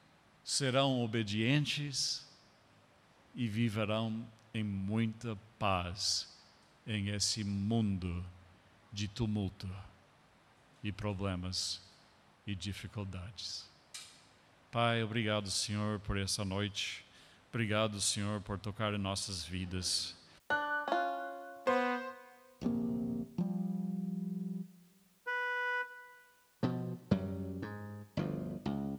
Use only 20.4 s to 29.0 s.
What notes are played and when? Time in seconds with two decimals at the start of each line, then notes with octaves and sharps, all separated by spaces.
20.50 D4 F#6
20.88 C#4 F4
21.67 B3 C5
22.61 D1 A#1 C3 A#3
23.38 F3 G3
25.27 B4
26.63 B2 F3
27.11 F#2 F#3 G3
27.62 G#2
28.17 G1 D2 F3
28.66 C#2